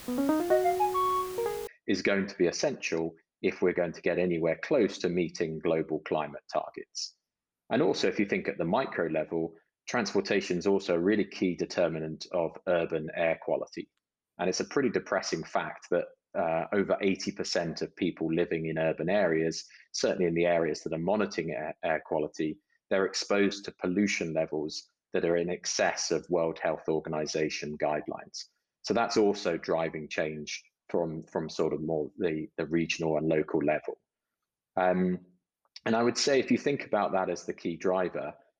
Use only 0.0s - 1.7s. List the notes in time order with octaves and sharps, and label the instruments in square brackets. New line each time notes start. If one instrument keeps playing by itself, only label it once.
[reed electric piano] B3
C#4
D#4
F4
[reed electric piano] F#4 [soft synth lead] D#5
[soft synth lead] F5
G#5
C#6
[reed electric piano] A#4
G#4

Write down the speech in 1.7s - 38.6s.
is going to be essential if we're going to get anywhere close to meeting global climate targets. And also, if you think at the micro level, transportation is also a really key determinant of urban air quality. And it's a pretty depressing fact that uh, over 80% of people living in urban areas, certainly in the areas that are monitoring air, air quality, they're exposed to pollution levels that are in excess of World Health Organization guidelines. So that's also driving change from from sort of more the the regional and local level. Um, and I would say if you think about that as the key driver,